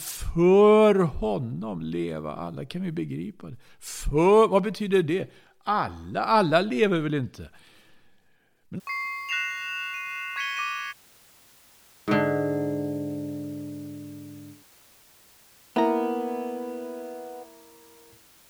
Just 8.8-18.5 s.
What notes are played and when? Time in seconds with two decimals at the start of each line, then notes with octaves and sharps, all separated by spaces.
8.87 C#6 C7
9.29 F#6 A#6 C7 E7 F7
9.94 D#7
10.36 C#6 G#6 B6 C#7 D#7 G7
10.57 D6 A#6 D#7
12.08 G#2 D3
15.76 A#3 B3 E4 A#5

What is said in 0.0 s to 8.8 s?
för honom leva alla. Kan vi begripa det? För, vad betyder det? Alla, alla lever väl inte? Men